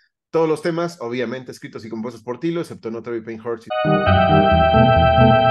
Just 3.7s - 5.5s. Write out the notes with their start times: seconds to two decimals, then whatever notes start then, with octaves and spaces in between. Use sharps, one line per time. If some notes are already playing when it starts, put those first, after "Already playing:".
Already playing: D#5 F#5
3.85 D#3 G3
4.06 F#2 E5 G5
4.29 D#3 G3
4.51 E2
4.74 B2 A3
4.96 E2
5.18 B2 A3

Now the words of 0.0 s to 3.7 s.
Todos los temas, obviamente, escritos y compuestos por Tilo, excepto No Travel Pain Hearts y